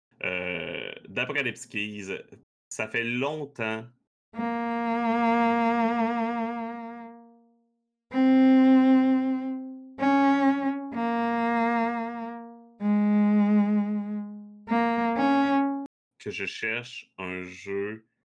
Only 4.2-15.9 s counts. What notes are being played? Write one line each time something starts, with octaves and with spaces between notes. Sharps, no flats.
A#3
C4
C#4
A#3
G#3
A#3
C#4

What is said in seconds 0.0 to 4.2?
euh, d'Apocalypse Keys. Ça fait longtemps